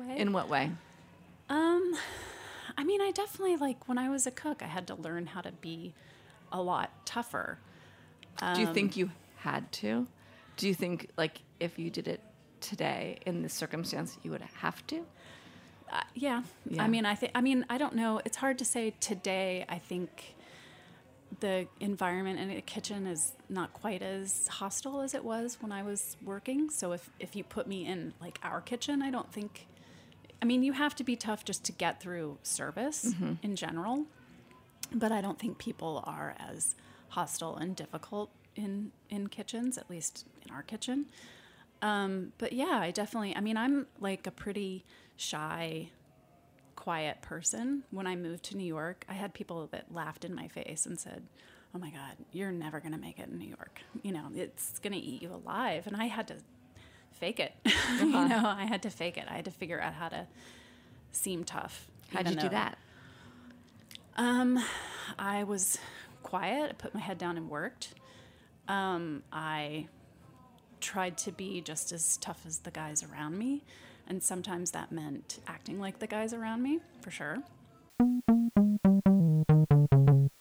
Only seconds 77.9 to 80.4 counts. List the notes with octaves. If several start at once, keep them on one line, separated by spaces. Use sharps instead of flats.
B3
A#3
G#3
G3
G3
E3
D#3
D#3
D3
C#3
D3
C#3